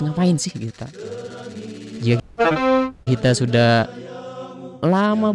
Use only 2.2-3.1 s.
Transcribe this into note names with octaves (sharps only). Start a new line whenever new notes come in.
A#3
E3
D#3
C4